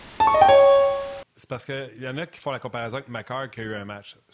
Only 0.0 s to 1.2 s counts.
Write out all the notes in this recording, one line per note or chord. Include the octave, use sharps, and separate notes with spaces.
A5
C#6
D#5
G5
C#5